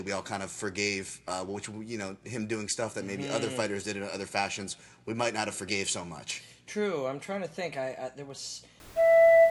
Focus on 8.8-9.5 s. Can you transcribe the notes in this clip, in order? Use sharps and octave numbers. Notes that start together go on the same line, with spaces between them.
E5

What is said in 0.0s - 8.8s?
We all kind of forgave, uh, which you know him doing stuff that maybe other Mm-hmm. fighters did in other fashions. We might not have forgave so much. True. I'm trying to think. I, I there was